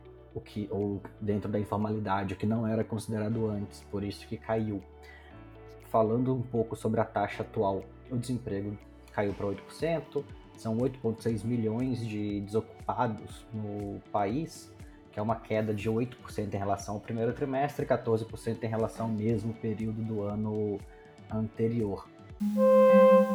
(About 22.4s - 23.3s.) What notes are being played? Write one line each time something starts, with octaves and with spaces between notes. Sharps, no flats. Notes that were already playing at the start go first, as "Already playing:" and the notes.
Already playing: G#3
C5
G3